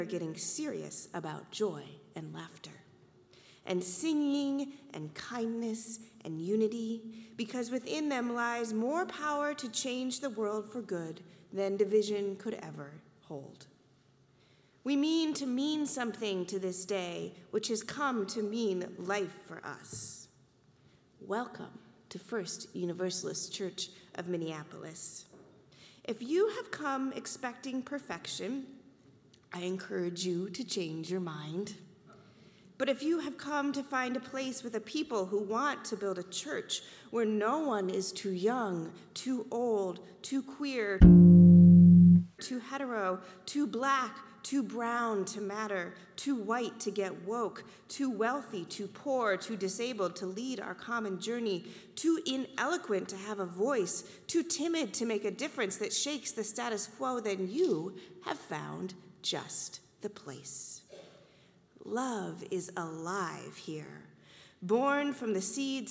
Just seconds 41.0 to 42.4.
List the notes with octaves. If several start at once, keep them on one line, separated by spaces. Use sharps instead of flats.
G2 F3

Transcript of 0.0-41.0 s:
are getting serious about joy and laughter, and singing and kindness and unity, because within them lies more power to change the world for good than division could ever hold. We mean to mean something to this day, which has come to mean life for us. Welcome to First Universalist Church of Minneapolis. If you have come expecting perfection, I encourage you to change your mind. But if you have come to find a place with a people who want to build a church where no one is too young, too old, too queer,